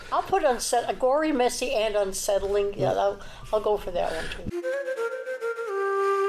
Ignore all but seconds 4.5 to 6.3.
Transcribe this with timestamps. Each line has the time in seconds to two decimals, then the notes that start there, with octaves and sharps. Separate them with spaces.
4.51 F4
4.63 C5
4.73 C#5
4.85 C5
4.97 A#4
5.12 C5
5.25 C5
5.41 A#4
5.56 A#4
5.70 G4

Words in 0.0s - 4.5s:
I'll put unset, gory, messy, and unsettling. Yeah, I'll, I'll go for that one too.